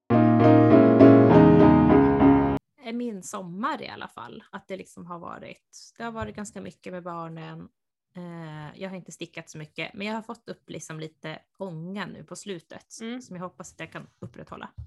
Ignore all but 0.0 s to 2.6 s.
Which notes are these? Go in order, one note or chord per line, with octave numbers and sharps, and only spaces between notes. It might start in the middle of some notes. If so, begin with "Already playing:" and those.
A#2 A#3 D#4
A#2 A#3 D#4
A#2 G#3 C#4 E4
A#2 G#3 C#4 E4
E2 C#3 G#3 D#4
E2 C#3 G#3 D#4
C#2 C#3 G#3
C#2 C#3 G#3